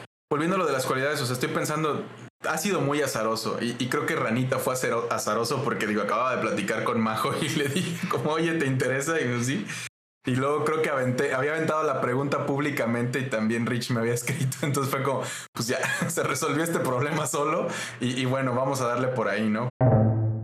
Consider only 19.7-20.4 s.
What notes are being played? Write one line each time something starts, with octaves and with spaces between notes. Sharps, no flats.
C3
A#2
A2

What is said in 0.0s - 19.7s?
volviendo a lo de las cualidades, o sea, estoy pensando, ha sido muy azaroso y, creo que Ranita fue azaroso porque digo, acababa de platicar con Majo y le dije como, oye, ¿te interesa? Y pues sí. Y luego creo que aventé, había aventado la pregunta públicamente y también Rich me había escrito. Entonces fue como, pues ya se resolvió este problema solo y, y bueno, vamos a darle por ahí, ¿no?